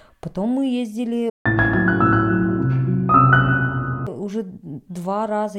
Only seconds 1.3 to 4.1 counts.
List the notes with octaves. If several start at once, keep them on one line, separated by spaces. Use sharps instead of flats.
A2 A6
G#6
F#3 G#6
F#6
A2 E6
F#6
F#3
C3
F#3
D#6
C3 E6
F#6